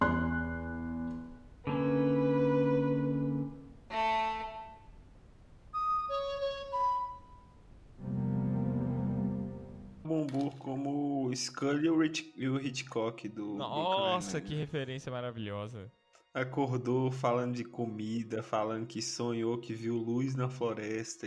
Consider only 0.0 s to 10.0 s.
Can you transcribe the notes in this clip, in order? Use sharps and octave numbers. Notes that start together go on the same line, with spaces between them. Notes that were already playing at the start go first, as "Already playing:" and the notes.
E2 C6 F#6
D3 A#3 C#4 B4
A3
D#6
C#5
C#5
B5
E2 C3 F3 G3 A#3 B3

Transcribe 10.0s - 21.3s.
Bombur como o Scully e o Hitchcock do. Nossa, que referência maravilhosa. Acordou falando de comida, falando que sonhou que viu luz na floresta